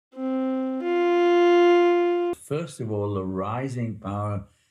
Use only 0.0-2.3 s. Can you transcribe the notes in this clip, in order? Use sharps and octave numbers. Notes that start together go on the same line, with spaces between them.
C4
F4